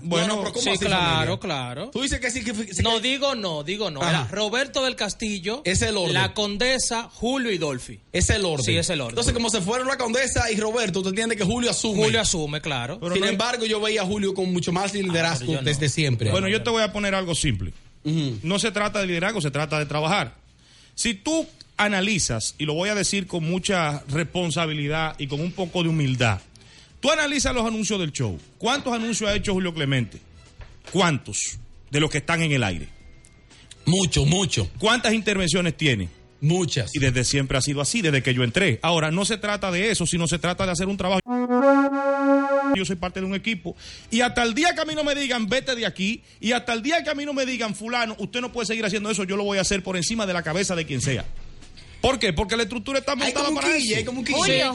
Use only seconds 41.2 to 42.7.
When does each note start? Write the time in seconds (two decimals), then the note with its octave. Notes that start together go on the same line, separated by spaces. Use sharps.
41.28 B3
41.49 B3
41.60 C#4
41.91 C#4